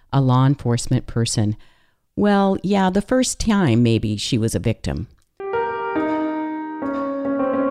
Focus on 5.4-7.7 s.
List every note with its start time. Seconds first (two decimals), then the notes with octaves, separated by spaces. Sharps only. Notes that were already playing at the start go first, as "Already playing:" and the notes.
Already playing: G4
5.53 A#4
5.95 D#4
6.82 C#4
7.25 C#4
7.39 C4
7.53 C#4